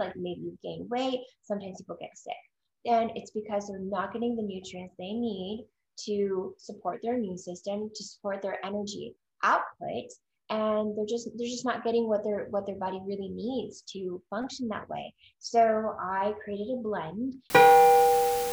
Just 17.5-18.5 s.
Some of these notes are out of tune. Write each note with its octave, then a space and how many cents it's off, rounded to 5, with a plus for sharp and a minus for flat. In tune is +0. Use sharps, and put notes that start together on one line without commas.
B4 -35 G5 +20